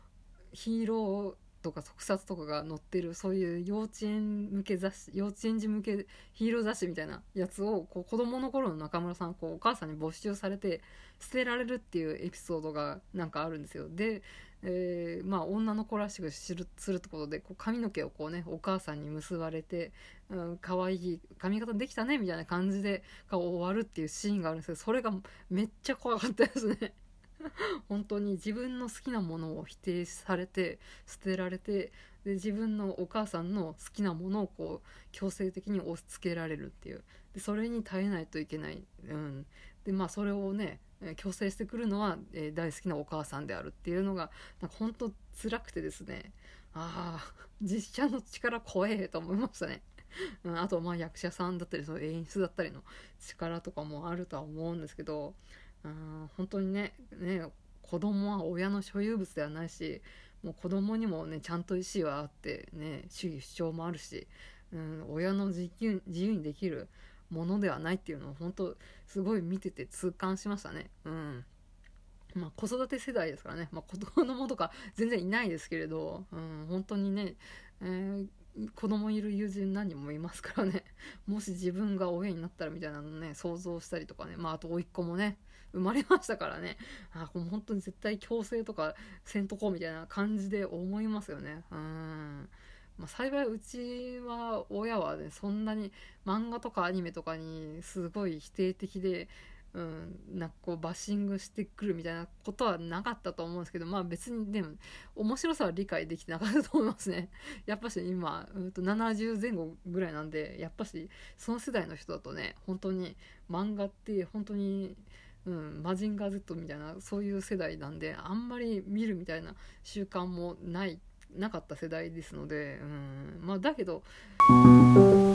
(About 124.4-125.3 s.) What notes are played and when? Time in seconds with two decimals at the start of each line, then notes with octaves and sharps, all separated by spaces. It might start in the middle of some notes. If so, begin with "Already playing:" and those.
Already playing: C#6
124.49 B2
124.64 B2
124.80 B2
124.96 G3
125.12 G3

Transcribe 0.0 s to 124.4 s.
ヒーローとか特撮とかが載ってるそういう幼稚園向け雑誌幼稚園児向けヒーロー雑誌みたいなやつをこう子供の頃の中村さんこうお母さんに没収されて捨てられるっていうエピソードがなんかあるんですよ。で、えー、まあ女の子らしくするってことでこう髪の毛をこうねお母さんに結ばれて、うん、可愛い髪型できたねみたいな感じで終わるっていうシーンがあるんですけどそれがめっちゃ怖かったですね。本当に自分の好きなものを否定されて捨てられてで自分のお母さんの好きなものをこう強制的に押し付けられるっていう。でそれに耐えないといけない、うん、でまあそれをね強制してくるのは、えー、大好きなお母さんであるっていうのがなんか本当辛くてですね。ああ実写の力怖えと思いましたね。うん、あとまあ役者さんだったりその演出だったりの力とかもあるとは思うんですけどうん本当にねね子供は親の所有物ではないしもう子供にもねちゃんと意思はあってね主義主張もあるし、うん、親の自由自由にできるものではないっていうのを本当すごい見てて痛感しましたね。うんまあ、子育て世代ですからね、まあ、子供とか全然いないですけれど、うん、本当にね、えー、子供いる友人何人もいますからね。もし自分が親になったらみたいなのね、想像したりとかね。まあ、あと、甥っ子もね、生まれましたからね。あ、もう本当に絶対強制とかせんとこうみたいな感じで思いますよね。うん。まあ、幸いうちは、親はね、そんなに漫画とかアニメとかにすごい否定的で、うん、なんかこうバッシングしてくるみたいなことはなかったと思うんですけど、まあ別にでも面白さは理解できてなかったと思いますね。やっぱし今、うん、と70前後ぐらいなんで、やっぱしその世代の人だとね、本当に 漫画って本当に、うん、マジンガー Z みたいなそういう世代なんで、あんまり見るみたいな習慣もない、なかった世代ですので、うん、まあだけど、